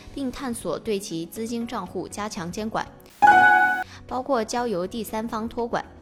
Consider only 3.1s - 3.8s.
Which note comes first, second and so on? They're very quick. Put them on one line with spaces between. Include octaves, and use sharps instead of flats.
G#5 F#6 F#5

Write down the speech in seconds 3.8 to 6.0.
包括交由第三方托管，